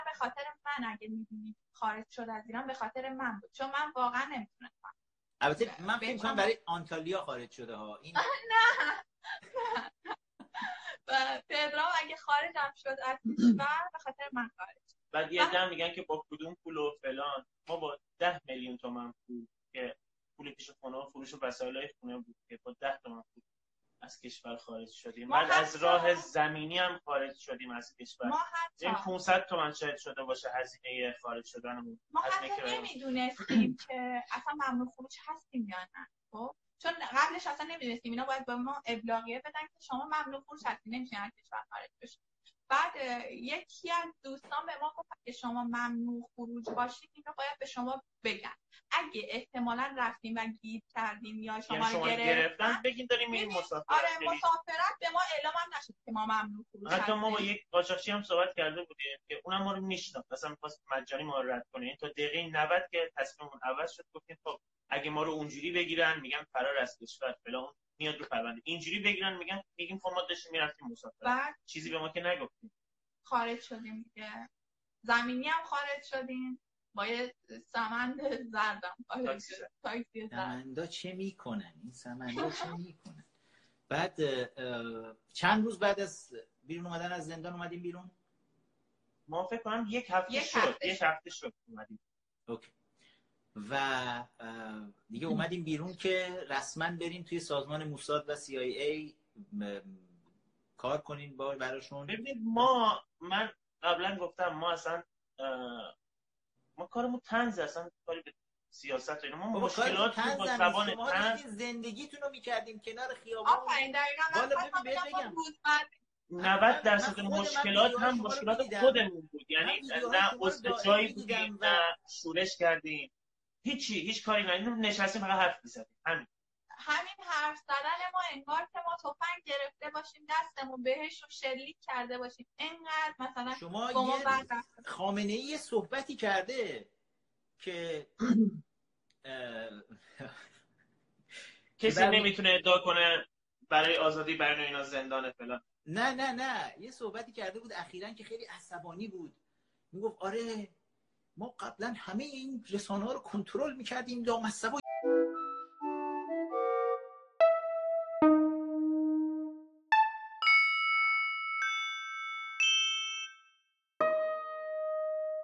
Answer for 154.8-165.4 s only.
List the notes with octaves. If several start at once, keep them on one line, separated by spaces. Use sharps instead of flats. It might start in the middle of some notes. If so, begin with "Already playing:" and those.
E5 G5
C#4 E4 B4
E6
D4 F#4 A5
E4 E5
A#4 C5 F#5 D6
E5
D#4
A5
E6 C#7
G6
E7 G7
D#5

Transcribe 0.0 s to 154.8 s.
به خاطر من اگه می‌بینید خارج شد از ایران به خاطر من بود. چون من واقعا نمی‌تونستم البته من فکر کنم برای آنتالیا خارج شده ها. این نه. پدرام اگه خارجم شد از کشور به خاطر من خارج بعد یه میگن که با کدوم پول و فلان. ما با ده میلیون تومن پول که پول پیش خونه و فروش وسایل خونه بود که با ده تومن پول از کشور خارج شدیم. بعد از راه زمینی هم خارج شدیم از کشور. ما این 500 تومن شاید شده باشه هزینه خارج شدنمون. ما حتی نمی‌دونستیم که اصلا ممنوع خروج هستیم یا نه خب؟ چون قبلش اصلا نمی‌دونستیم اینا باید به ما ابلاغیه بدن که شما ممنوع خروج هستیم نمیشه از کشور خارج بشید بعد یکی از دوستان به ما گفت که شما ممنوع خروج باشید اینو باید به شما بگن. اگه احتمالا رفتیم و گیر کردیم یا شما, یعنی شما گرفتن بگین داریم میریم مسافرت آره مسافرت به ما اعلام هم نشد که ما ممنوع خروج حتی ما با یک قاچاقچی هم صحبت کرده بودیم که اونم ما رو میشناخت. مثلا می‌خواست مجانی ما رو رد کنه. تا دقیقه 90 که تصمیممون عوض شد گفتیم خب اگه ما رو اونجوری بگیرن میگن فرار از کشور فلان. میاد رو پرونده. اینجوری بگیرن میگن میگیم خب ما داشتیم می‌رفتیم مسافرت. بعد چیزی به ما که نگفتیم. خارج شدیم دیگه. زمینی هم خارج شدیم. با یه سمند زردم سمندا چه می‌کنن؟ این سمندا چه می‌کنن؟ بعد چند روز بعد از بیرون اومدن از زندان اومدیم بیرون؟ ما فکر کنم یک هفته یک شد. یک هفته شد اومدیم. اوکی. و دیگه اومدیم بیرون که رسما بریم توی سازمان موساد و CIA کار کنین با براشون. ببینید ما من قبلا گفتم ما اصلا ما کارمون تنز اصلا کاری به سیاست اینا. ما مشکلات با زبان تنز زندگیتون رو می‌کردیم. کنار خیابون. آفرین دقیقاً. بگم. 90 درصد مشکلات هم مشکلات خودمون بود. یعنی نه عضو جایی بودیم نه شورش کردیم. هیچی هیچ کاری نه نشستیم فقط حرف می‌زدیم همین. همین حرف زدن ما انگار که ما تفنگ گرفته باشیم دستمون بهش رو شلیک کرده باشیم. انقدر مثلا شما یه خامنه ای صحبتی کرده که کسی نمی‌تونه ادعا کنه برای آزادی برای اینا زندان فلان. نه نه نه. یه صحبتی کرده بود اخیرا که خیلی عصبانی بود. می‌گفت آره ما قبلا همه این رسانه ها رو کنترل می‌کردیم. لامصبا